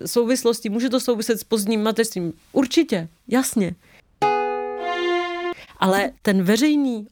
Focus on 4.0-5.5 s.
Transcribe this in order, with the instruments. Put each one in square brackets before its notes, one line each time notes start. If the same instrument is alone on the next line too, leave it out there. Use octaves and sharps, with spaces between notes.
[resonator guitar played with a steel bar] B3 G#4
[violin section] F4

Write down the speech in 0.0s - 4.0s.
souvislosti, může to souviset s pozdním mateřstvím. Určitě, jasně.